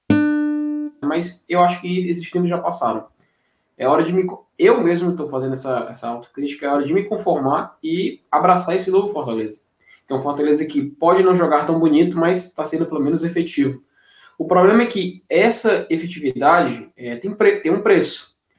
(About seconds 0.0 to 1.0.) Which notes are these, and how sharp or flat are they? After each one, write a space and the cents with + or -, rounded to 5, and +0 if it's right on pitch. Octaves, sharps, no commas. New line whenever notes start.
D4 +25